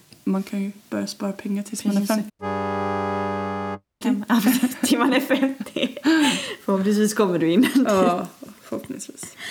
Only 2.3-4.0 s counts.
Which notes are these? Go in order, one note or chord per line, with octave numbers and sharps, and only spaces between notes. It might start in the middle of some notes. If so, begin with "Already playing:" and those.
G2 G3 G#4